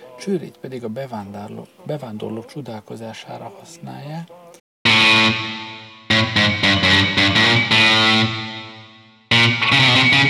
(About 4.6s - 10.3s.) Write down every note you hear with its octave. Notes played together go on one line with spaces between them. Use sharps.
A#2
A2
A2
G#2
G2
F#2
G2
G2
A2
A#2
A2
A#2
C#3
C3
B2
C3
C#3